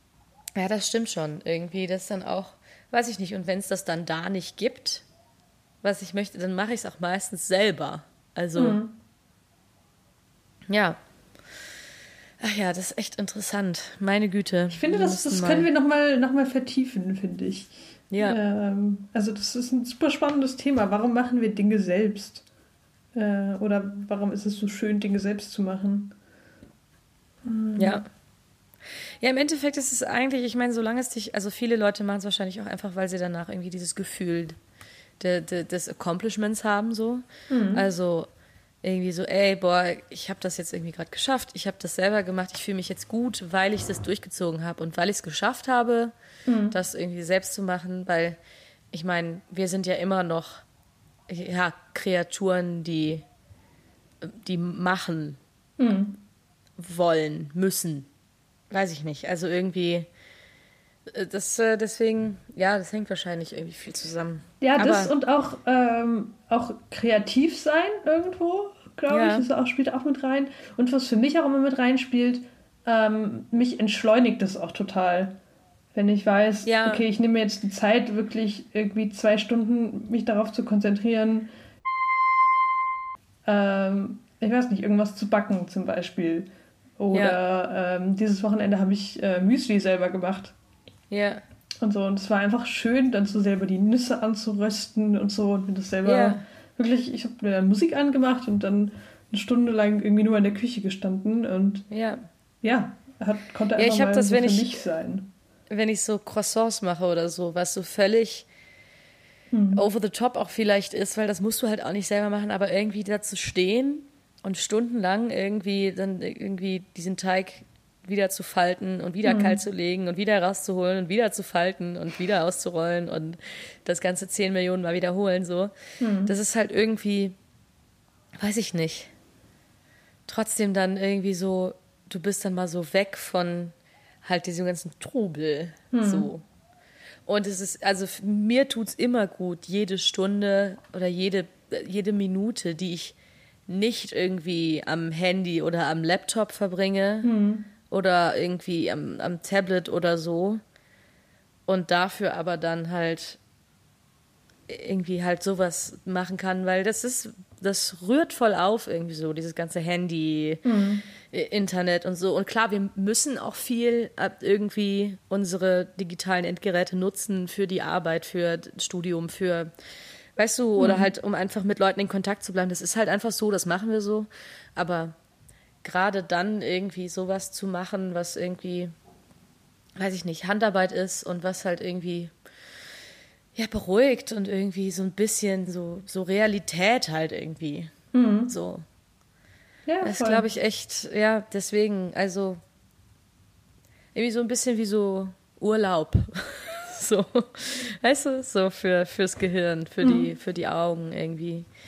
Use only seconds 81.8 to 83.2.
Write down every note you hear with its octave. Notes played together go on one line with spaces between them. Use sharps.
C6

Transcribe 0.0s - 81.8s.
ja, das stimmt schon. Irgendwie, das dann auch, weiß ich nicht, und wenn es das dann da nicht gibt, was ich möchte, dann mache ich es auch meistens selber. Also, ja. Ach ja, das ist echt interessant. Meine Güte. ich finde, das, das können wir nochmal noch mal vertiefen, finde ich. Ja. Ähm, also das ist ein super spannendes Thema. Warum machen wir Dinge selbst? Äh, oder warum ist es so schön, Dinge selbst zu machen? Ja. Ja, im Endeffekt ist es eigentlich, ich meine, solange es dich, also viele Leute machen es wahrscheinlich auch einfach, weil sie danach irgendwie dieses Gefühl de, de, des Accomplishments haben, so. Also irgendwie so, ey, boah, ich habe das jetzt irgendwie gerade geschafft, ich habe das selber gemacht, ich fühle mich jetzt gut, weil ich das durchgezogen habe und weil ich es geschafft habe, das irgendwie selbst zu machen, weil ich meine, wir sind ja immer noch ja, Kreaturen, die, die machen wollen, müssen. Weiß ich nicht. Also irgendwie, äh, das, äh, deswegen, ja, das hängt wahrscheinlich irgendwie viel zusammen. Ja, das Aber- und auch, ähm, auch kreativ sein irgendwo, glaube Ja. ich, das auch, spielt auch mit rein. Und was für mich auch immer mit reinspielt, ähm, mich entschleunigt das auch total. Wenn ich weiß, Ja. okay, ich nehme mir jetzt die Zeit, wirklich irgendwie zwei Stunden mich darauf zu konzentrieren,